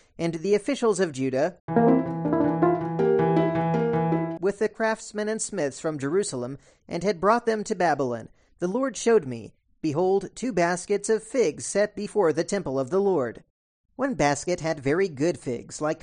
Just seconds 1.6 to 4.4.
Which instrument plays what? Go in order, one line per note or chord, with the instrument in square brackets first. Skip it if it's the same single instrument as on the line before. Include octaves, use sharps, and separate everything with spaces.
[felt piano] E3
[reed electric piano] A#3
[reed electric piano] C4 [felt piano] E4
[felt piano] E3
[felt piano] A#3 [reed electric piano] D4
[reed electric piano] E4
D4
[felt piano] E3
[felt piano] E4 [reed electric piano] F4
[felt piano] E3
[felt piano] A#3 [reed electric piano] G4
[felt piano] E3
E4
E3
A#3
E3
E4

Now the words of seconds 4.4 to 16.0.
with the craftsmen and smiths from Jerusalem, and had brought them to Babylon, the Lord showed me, behold, two baskets of figs set before the temple of the Lord. One basket had very good figs, like